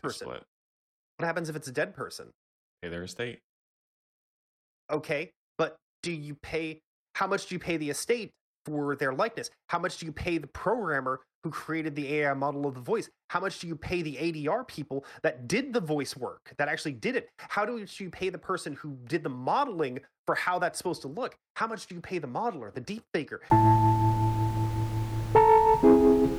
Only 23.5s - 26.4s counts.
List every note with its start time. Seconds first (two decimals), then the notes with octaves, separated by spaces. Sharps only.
23.51 A2 E4 A5
25.35 A4 A5 A#5
25.83 C4 E4 G#4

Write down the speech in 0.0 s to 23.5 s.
person? split. What happens if it's a dead person? pay their estate Okay, but do you pay how much do you pay the estate for their likeness? How much do you pay the programmer who created the AI model of the voice? How much do you pay the ADR people that did the voice work, that actually did it? How do you pay the person who did the modeling for how that's supposed to look? How much do you pay the modeler, the deep faker?